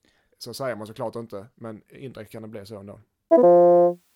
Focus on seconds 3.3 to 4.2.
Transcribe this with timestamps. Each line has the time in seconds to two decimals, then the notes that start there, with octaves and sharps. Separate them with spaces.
3.31 E4
3.37 B3
3.43 F3